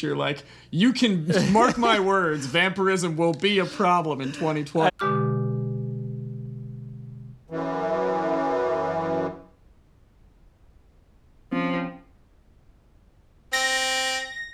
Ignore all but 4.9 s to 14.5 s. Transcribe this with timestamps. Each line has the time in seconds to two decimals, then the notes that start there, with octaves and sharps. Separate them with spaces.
4.99 B2 D3 G#3 G4 D6 F6
7.50 F#2 E3
11.52 F3 C4 C#4
13.53 C4 A#6